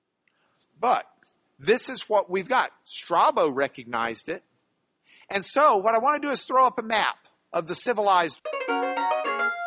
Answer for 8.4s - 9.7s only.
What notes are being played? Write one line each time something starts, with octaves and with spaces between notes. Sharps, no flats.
D#5
C#5
C5
C#4 F#4 A#4
C5
C#4 F#4 A#5
D#5
A#3 F4 G#4 C#5
F5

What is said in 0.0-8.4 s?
But this is what we've got. Strabo recognized it. And so what I want to do is throw up a map of the civilized